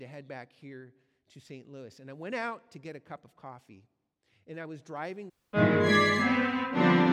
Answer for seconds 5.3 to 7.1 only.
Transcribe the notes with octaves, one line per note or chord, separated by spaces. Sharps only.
G2 A#2 D#3 E3 G#3
G#3 D5 G#6 B6 C7
B3 C4
D3 F3 G3 B3 C4 D4